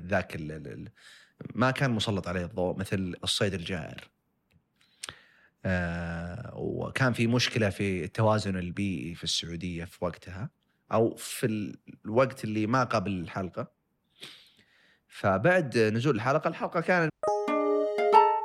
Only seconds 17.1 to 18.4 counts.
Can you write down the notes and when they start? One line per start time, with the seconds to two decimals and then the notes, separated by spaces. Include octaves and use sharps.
17.23 G#4 D#5
17.48 D4
17.98 F5
18.13 A4 A5 A#5